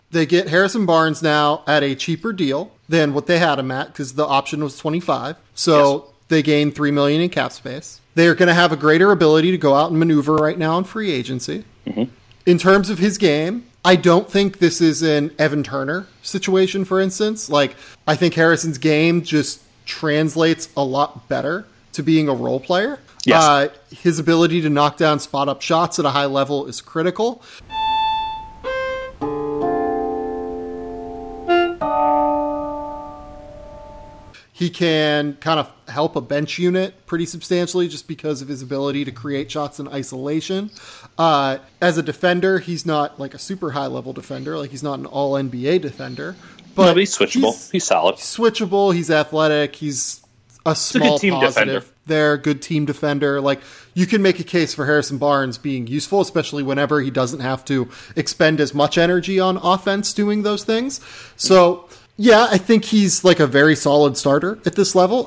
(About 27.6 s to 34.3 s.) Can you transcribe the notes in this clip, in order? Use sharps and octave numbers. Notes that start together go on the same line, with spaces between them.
A5
C5
D3 G#4
C4 F4
F4
D4 D#5 F#5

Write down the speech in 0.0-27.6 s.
They get Harrison Barnes now at a cheaper deal than what they had him at because the option was 25. So yes. they gain 3 million in cap space. They are going to have a greater ability to go out and maneuver right now in free agency. Mm-hmm. In terms of his game, I don't think this is an Evan Turner situation, for instance. Like, I think Harrison's game just translates a lot better to being a role player. Yes. Uh, his ability to knock down spot up shots at a high level is critical.